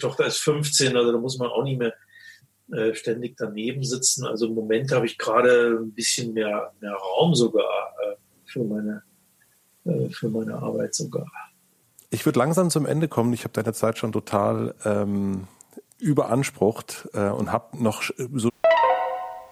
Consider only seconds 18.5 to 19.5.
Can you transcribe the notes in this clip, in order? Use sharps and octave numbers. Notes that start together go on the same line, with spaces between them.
E5
B5
A#5
C5
F#5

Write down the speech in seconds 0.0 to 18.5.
Tochter ist 15, also da muss man auch nicht mehr äh, ständig daneben sitzen. Also im Moment habe ich gerade ein bisschen mehr, mehr Raum sogar äh, für meine, äh, für meine Arbeit sogar. Ich würde langsam zum Ende kommen. Ich habe deine Zeit schon total ähm, überansprucht äh, und habe noch so